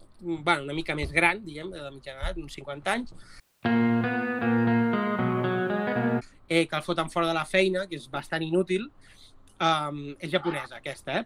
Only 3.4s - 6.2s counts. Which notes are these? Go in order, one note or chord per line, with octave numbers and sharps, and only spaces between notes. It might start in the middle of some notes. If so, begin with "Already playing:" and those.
A#2 A#3
B3
A#2 A#3
A#3
G#3
B2 F#3
F#3
G#3
B3
B2 A#3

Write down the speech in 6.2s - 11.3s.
eh, que el foten fora de la feina, que és bastant inútil. Um, és japonesa, aquesta, eh?